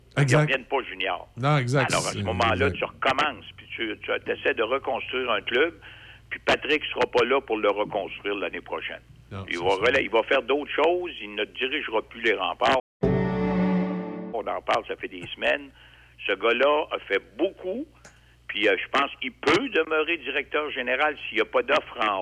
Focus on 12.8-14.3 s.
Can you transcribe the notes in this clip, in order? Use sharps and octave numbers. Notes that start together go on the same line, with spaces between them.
B1 A2 C3 F#3 A3 D4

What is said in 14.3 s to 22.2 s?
On en parle, ça fait des semaines. Ce gars-là a fait beaucoup. Puis euh, je pense qu'il peut demeurer directeur général s'il n'y a pas d'offre en